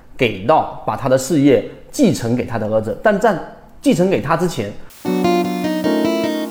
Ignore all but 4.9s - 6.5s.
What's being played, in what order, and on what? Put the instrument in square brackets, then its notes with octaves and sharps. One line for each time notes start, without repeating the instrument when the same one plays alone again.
[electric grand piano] F#3 B3 D4 [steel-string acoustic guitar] F#4
[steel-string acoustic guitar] F4
F4
D#4
[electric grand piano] A3 C#4 F4 A#4 [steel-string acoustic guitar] D#4
[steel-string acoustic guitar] E4
D#4